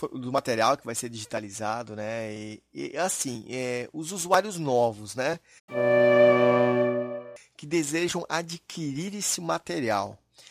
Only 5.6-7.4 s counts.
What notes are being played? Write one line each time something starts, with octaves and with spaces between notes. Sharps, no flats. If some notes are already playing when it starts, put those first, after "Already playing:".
B2 D5